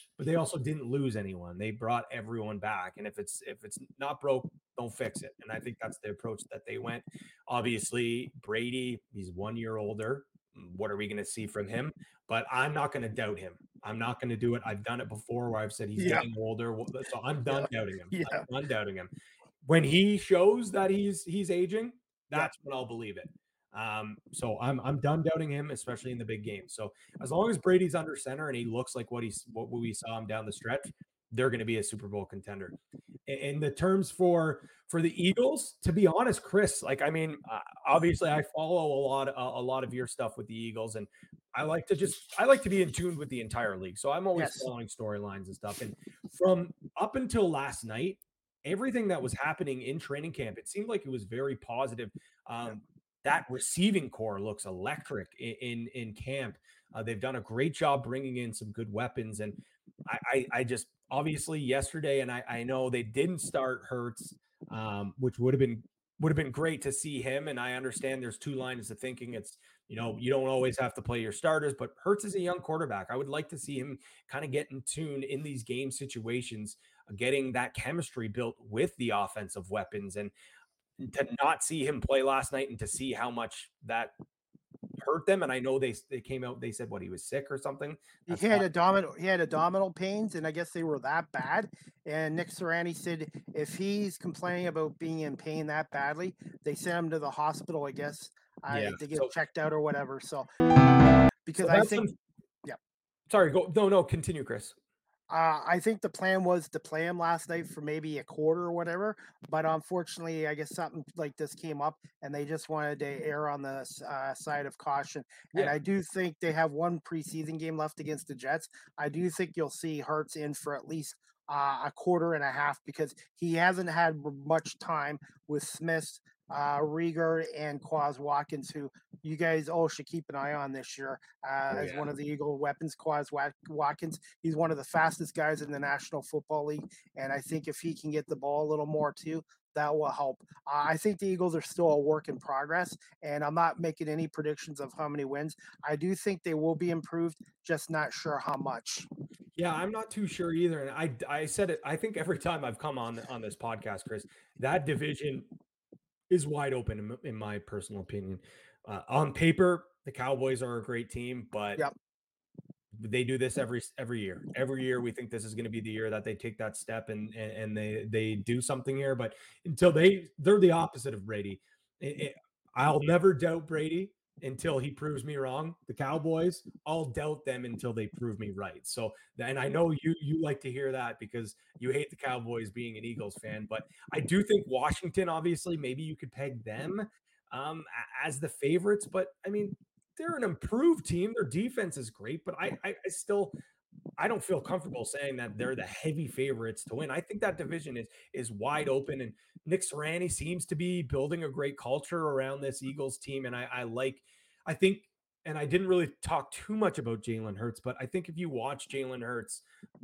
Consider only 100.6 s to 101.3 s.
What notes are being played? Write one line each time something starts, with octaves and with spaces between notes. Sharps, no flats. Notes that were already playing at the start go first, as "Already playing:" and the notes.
Already playing: E3 B3
G5
C3
F#5
C2
E5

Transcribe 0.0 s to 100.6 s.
but they also didn't lose anyone. They brought everyone back and if it's if it's not broke don't fix it. And i think that's the approach that they went. Obviously brady he's one year older. What are we going to see from him? But i'm not going to doubt him. I'm not going to do it. I've done it before where i've said he's yeah. getting older so i'm done yeah. doubting him. Yeah. i'm done doubting him. When he shows that he's he's aging that's yeah. when i'll believe it um, so I'm I'm done doubting him, especially in the big game. So as long as Brady's under center and he looks like what he's what we saw him down the stretch, they're going to be a Super Bowl contender. In the terms for for the Eagles, to be honest, Chris, like I mean, uh, obviously I follow a lot a, a, lot of your stuff with the Eagles, and I like to just I like to be in tune with the entire league. So I'm always yes. following storylines and stuff. And from up until last night, everything that was happening in training camp, it seemed like it was very positive. Um, that receiving core looks electric in in, in camp. Uh, they've done a great job bringing in some good weapons, and I, I, I just obviously yesterday, and I, I know they didn't start Hurts, um, which would have been would have been great to see him. And I understand there's two lines of thinking. It's you know you don't always have to play your starters, but Hurts is a young quarterback. I would like to see him kind of get in tune in these game situations, uh, getting that chemistry built with the offensive weapons. And to not see him play last night and to see how much that hurt them. And I know they they came out they said what he was sick or something. That's he had abdominal he had abdominal pains, and I guess they were that bad. And Nick Sirianni said if he's complaining about being in pain that badly, they sent him to the hospital. I guess yeah. uh, to get so, checked out or whatever. So